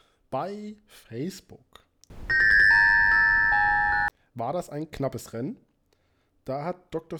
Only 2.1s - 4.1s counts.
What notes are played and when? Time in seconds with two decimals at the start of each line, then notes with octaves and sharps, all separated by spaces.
2.30 G6 A#6
2.40 A6
2.50 G#6
2.60 A6
2.71 A#5
3.11 E6 A6
3.52 G#5
3.92 F#6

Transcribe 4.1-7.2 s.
war das ein knappes Rennen. Da hat Dr.